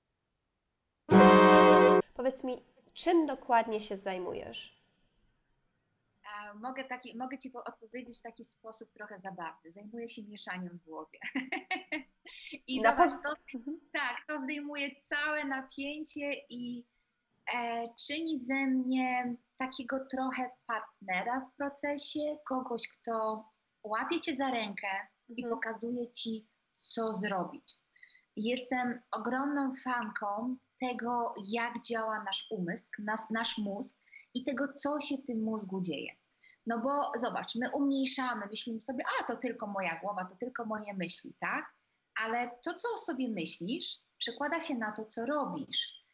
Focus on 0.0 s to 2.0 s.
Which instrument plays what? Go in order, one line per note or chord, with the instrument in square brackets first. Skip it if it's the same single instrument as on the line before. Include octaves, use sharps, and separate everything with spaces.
[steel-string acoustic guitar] F#3 G3 G#4 [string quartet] D#4 F#4 C5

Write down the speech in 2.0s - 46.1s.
Powiedz mi, czym dokładnie się zajmujesz? mogę, taki, mogę Ci odpowiedzieć w taki sposób trochę zabawny. Zajmuję się mieszaniem w głowie. I na zobacz, to, mhm. tak, to zdejmuje całe napięcie i e, czyni ze mnie takiego trochę partnera w procesie, kogoś, kto łapie Cię za rękę i mhm. pokazuje Ci, co zrobić. Jestem ogromną fanką tego, jak działa nasz umysł, nas, nasz mózg i tego, co się w tym mózgu dzieje. No bo zobacz, my umniejszamy, myślimy sobie, a to tylko moja głowa, to tylko moje myśli, tak? Ale to, co o sobie myślisz, przekłada się na to, co robisz.